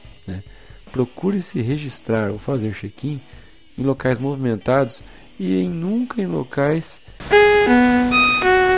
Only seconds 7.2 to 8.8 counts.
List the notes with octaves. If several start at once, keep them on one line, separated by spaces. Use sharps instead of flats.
G#4
B3
D#6
F#4